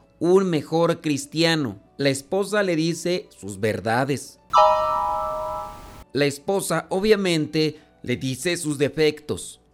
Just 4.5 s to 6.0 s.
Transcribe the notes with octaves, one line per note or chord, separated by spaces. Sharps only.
D#5 G#5 A#5 B5 D6 E6